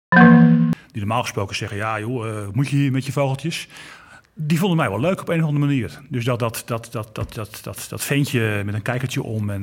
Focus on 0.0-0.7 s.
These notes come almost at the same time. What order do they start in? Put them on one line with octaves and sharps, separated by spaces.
F3 A#3 E3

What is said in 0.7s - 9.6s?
die normaal gesproken zeggen, ja joh, moet je hier met je vogeltjes die vonden mij wel leuk op een of andere manier. Dus dat, dat, dat, dat, dat, dat, dat, dat ventje met een kijkertje om en